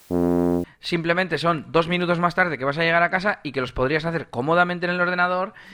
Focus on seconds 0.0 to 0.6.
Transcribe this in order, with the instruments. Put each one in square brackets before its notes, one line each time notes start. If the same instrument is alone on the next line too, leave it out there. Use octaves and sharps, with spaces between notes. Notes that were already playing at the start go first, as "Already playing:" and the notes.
[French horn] F2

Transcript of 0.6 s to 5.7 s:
simplemente son dos minutos más tarde que vas a llegar a casa y que los podrías hacer cómodamente en el ordenador